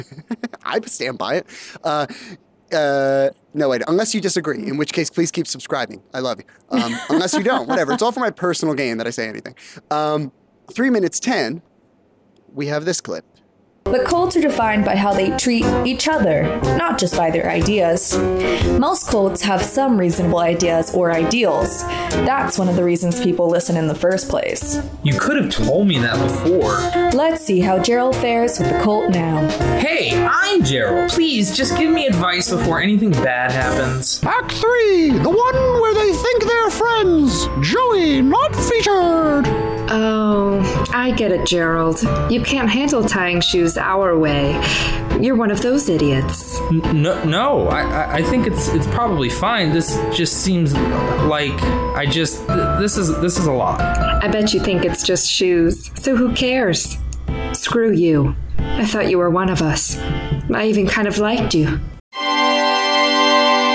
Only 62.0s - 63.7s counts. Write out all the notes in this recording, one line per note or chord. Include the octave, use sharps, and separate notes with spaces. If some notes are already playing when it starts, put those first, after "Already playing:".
B3 D4 G4 C6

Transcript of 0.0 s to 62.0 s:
I stand by it. Uh, uh, no, wait. Unless you disagree, in which case, please keep subscribing. I love you. Um, unless you don't, whatever. It's all for my personal gain that I say anything. Um, three minutes ten. We have this clip. But cults are defined by how they treat each other, not just by their ideas. Most cults have some reasonable ideas or ideals. That's one of the reasons people listen in the first place. You could have told me that before. Let's see how Gerald fares with the cult now. Hey, I'm Gerald. Please just give me advice before anything bad happens. Act 3, the one where they think they're friends. Joey, not featured. Oh, I get it, Gerald. You can't handle tying shoes our way. You're one of those idiots. N- No, no. I, I, I think it's it's probably fine. This just seems like I just th- this is this is a lot. I bet you think it's just shoes. So who cares? Screw you. I thought you were one of us. I even kind of liked you.